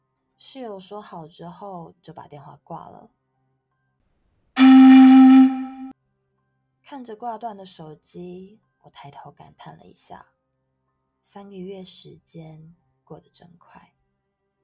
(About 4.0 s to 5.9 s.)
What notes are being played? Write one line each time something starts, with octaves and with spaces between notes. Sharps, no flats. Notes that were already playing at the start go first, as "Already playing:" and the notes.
C4